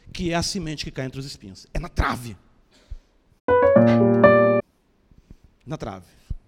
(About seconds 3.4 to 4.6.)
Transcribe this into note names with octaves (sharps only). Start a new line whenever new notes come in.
B4
C#5
A#2 D5
G3
A#2 D5